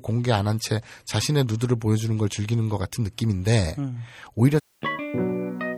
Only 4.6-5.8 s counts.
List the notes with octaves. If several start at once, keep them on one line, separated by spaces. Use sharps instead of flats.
D#2 C#5 B5
D4
B2 F#3
D#5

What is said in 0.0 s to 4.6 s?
공개 안한채 자신의 누드를 보여주는 걸 즐기는 것 같은 느낌인데 음. 오히려